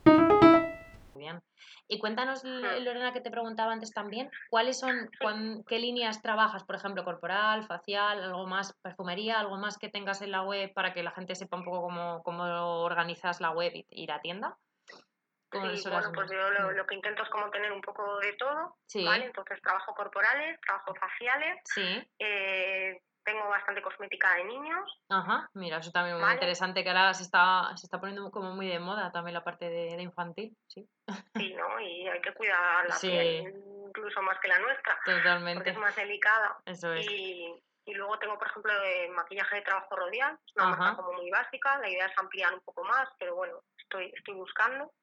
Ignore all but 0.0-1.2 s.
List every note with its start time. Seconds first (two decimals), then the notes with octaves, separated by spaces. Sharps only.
0.06 D#4
0.18 E4
0.30 G#4
0.42 E4
0.54 E5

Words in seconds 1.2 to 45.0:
bien. Y cuéntanos, Lorena, que te preguntaba antes también, ¿cuáles son, qué líneas trabajas, por ejemplo, corporal, facial, algo más, perfumería, algo más que tengas en la web para que la gente sepa un poco cómo, cómo organizas la web y, y la tienda? Sí, bueno, pues yo lo, que intento es como tener un poco de todo, ¿vale? Entonces trabajo corporales, trabajo faciales, sí. Eh, tengo bastante cosmética de niños. Ajá, mira, eso también es muy interesante, que ahora se está, se está poniendo como muy de moda también la parte de, infantil, sí. Sí, ¿no? Y hay que cuidar la piel, incluso más que la nuestra. Totalmente. Porque es más delicada. Eso es. Y, y luego tengo, por ejemplo, maquillaje de trabajo rodial, una marca como muy básica, la idea es ampliar un poco más, pero bueno, estoy, estoy buscando.